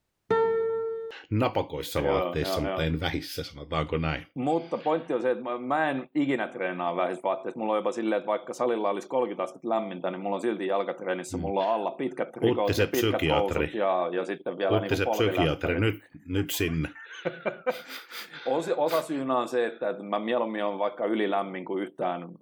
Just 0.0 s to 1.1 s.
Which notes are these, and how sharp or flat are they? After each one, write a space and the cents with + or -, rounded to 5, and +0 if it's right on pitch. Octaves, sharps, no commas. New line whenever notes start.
A4 +45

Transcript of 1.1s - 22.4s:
napakoissa Joo, vaatteissa, joo, mutta joo. en vähissä, sanotaanko näin. Mutta pointti on se, että mä- mä en ikinä treenaa vähisvaatteissa. Mulla on jopa silleen, että vaikka salilla olisi 30 astetta lämmintä, niin mulla on silti jalkatreenissä, Mm. mulla on alla pitkät ja pitkät psykiatri. ja, ja sitten vielä Utti se niin psykiatri, nyt, nyt sinne. Osa, osa syynä on se, että, että mä mieluummin on vaikka ylilämmin kuin yhtään